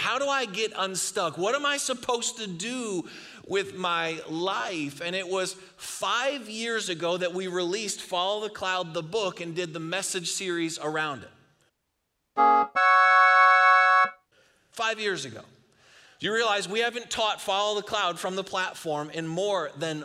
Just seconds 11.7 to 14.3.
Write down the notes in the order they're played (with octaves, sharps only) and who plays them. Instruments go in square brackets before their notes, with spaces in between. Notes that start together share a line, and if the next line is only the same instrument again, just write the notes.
[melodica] A#3 C#4 G#4
C#5 F#5 C#6 E6